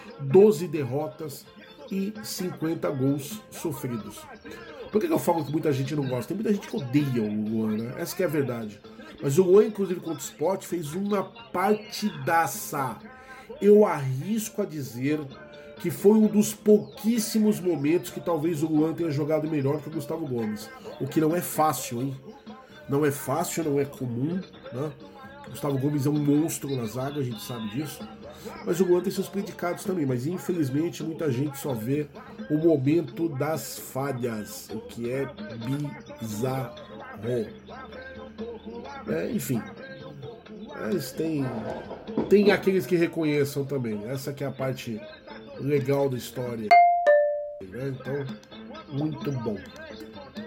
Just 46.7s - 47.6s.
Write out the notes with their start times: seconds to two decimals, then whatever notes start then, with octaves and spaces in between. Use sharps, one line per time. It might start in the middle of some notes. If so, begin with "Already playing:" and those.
46.71 F5
47.07 D5